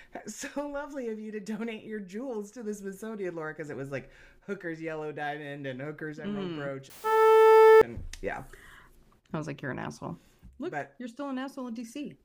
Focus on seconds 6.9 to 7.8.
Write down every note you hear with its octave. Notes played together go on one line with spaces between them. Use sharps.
A4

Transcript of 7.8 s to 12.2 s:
And yeah. I was like, you're an asshole. Look, But- you're still an asshole in DC.